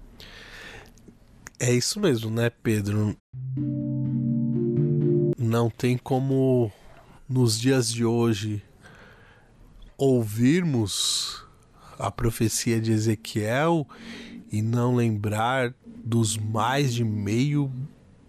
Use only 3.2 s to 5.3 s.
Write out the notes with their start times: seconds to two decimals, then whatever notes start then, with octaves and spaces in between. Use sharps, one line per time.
3.34 C3
3.57 G3 A#3 D4
3.81 C3
4.05 G3 A#3 D4
4.29 D3
4.53 G3 D4 F4
4.77 D3
5.01 G3 D4 F4